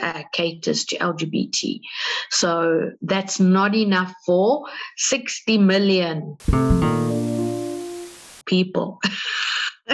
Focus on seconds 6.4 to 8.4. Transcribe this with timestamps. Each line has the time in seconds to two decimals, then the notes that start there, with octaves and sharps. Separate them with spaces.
6.48 D3
6.52 C3 A3
6.70 F3
6.82 A#2 D#3
7.10 D4
7.38 F4